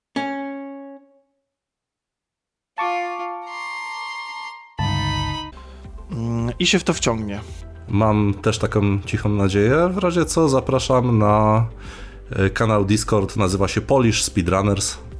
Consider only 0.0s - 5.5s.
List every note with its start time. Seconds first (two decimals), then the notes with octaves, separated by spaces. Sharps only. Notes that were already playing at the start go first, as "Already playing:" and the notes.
0.16 C#4
2.78 F4 A5 C#6 D6
3.46 A#5 C6
4.79 G1 C#2 D#4 A5 B5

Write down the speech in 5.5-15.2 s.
mm, i się w to wciągnie. Mam też taką cichą nadzieję. W razie co zapraszam na e, kanał Discord, nazywa się Polish Speedrunners.